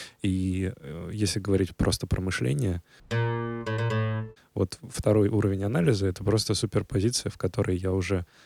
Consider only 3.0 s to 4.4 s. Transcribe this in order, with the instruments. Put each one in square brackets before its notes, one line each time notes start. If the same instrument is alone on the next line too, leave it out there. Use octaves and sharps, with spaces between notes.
[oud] A#2
A2
A#2
A2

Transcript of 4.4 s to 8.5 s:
вот второй уровень анализа— это просто суперпозиция, в которой я уже